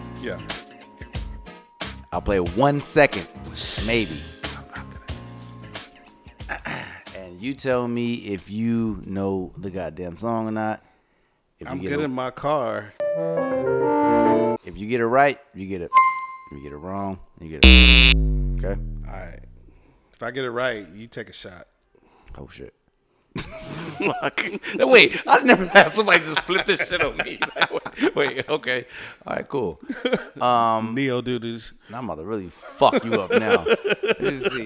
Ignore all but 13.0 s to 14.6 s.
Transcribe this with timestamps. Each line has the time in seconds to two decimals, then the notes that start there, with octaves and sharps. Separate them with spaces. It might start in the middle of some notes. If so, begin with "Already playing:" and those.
Already playing: D5
13.14 E3
13.37 C4 C#5
13.51 C5
13.59 C3
13.66 A#4
13.81 D4 A#4
14.03 A#2 A#4
14.25 E4 A4